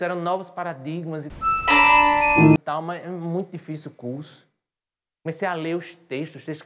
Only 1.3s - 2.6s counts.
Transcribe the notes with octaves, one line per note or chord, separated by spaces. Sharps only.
E6
D4 A#5 B5 E7
D#7
A2 D#3 A3